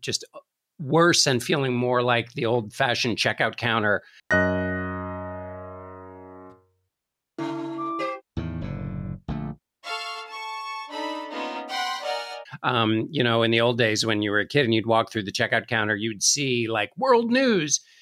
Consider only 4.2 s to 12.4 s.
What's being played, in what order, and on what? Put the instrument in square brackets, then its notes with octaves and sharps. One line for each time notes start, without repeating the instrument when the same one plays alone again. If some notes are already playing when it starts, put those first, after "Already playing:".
[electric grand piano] F#2 D#5 F#6 A#6
[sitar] C#3 A3 [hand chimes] E4
[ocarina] D6
[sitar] G4 C5
[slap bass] E2 A2 D#3
F#1 A2 D3
A#1 D3 A3
[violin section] A4 F5 C#6
A5 C#6
D4 D#4 A4 B5
A#3 B3 C#4 D#4 F4
F#5 G5 B5 C6 F#6
A#4 D5 D#5 F#5 G#5 F6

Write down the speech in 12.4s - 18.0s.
Um, you know, in the old days when you were a kid and you'd walk through the checkout counter, you'd see like world news